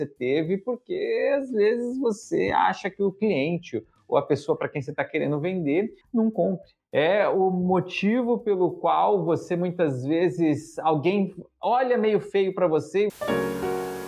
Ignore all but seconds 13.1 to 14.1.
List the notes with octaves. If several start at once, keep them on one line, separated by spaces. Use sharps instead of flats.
D5
D2 C#3 F#3 A#4 C#5
F#4 A#4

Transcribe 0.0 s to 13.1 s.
teve porque às vezes você acha que o cliente ou a pessoa para quem você está querendo vender não compre. É o motivo pelo qual você muitas vezes alguém olha meio feio para você e